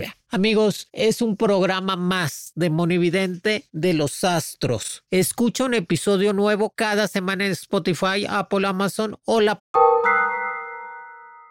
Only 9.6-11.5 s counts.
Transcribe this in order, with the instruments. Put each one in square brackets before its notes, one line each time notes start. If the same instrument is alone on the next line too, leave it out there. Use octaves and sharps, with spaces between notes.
[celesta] A#4 B4 G5 A5 C#6 D#6
A#5 D#6 E6 F#6 B6 C7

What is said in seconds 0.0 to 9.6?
vean. Amigos, es un programa más de Monividente de los Astros. Escucha un episodio nuevo cada semana en Spotify, Apple, Amazon o la